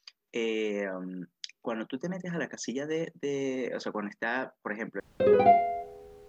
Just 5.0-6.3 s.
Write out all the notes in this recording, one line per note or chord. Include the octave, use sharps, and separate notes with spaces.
C5
G#4
B4
G5
F5